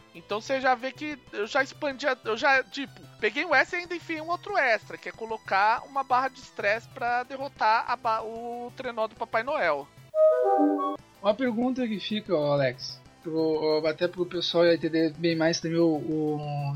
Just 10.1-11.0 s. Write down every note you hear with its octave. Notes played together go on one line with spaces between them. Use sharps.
D#5
B4
G4
D4
C#6